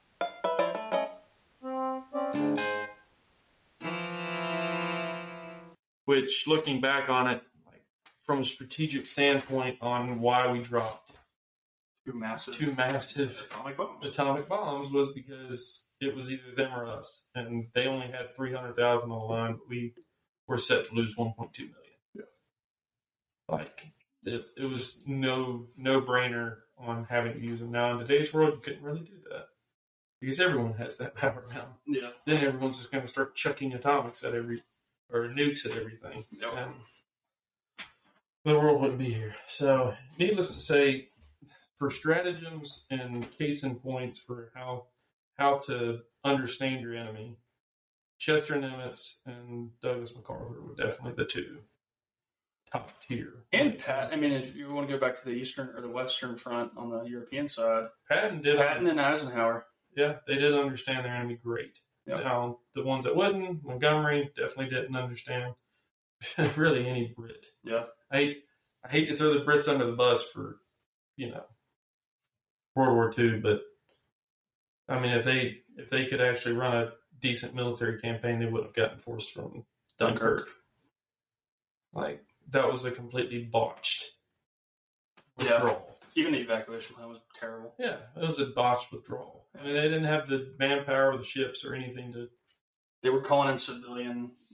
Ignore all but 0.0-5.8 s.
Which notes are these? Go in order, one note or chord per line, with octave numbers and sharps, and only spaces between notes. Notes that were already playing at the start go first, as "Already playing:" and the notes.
F5
B4 E5
F3 E4 C5 D5
A3
A3 C#4 D#5
C4
C4 C#4 D5
D2 G#2 D4
C5 G#5
E3 F3 E4